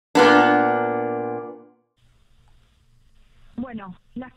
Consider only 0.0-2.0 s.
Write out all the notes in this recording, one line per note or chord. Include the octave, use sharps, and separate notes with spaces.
A#2 B3 D4